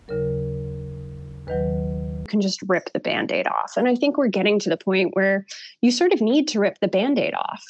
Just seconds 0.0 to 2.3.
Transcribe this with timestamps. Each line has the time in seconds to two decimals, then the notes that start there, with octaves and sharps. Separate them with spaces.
0.08 D#2 C#3 F#3 A#4
1.48 D#2 D#3 F#3 B4